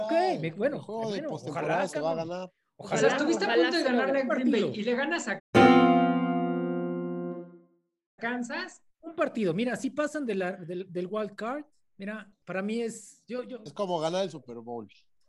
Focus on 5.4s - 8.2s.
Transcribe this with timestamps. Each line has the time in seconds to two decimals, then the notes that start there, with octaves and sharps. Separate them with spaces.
5.55 F3 B3 C4 F4